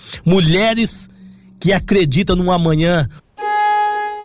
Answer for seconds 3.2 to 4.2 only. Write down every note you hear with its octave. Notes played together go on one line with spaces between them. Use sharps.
G#4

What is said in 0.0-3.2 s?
mulheres que acreditam num amanhã,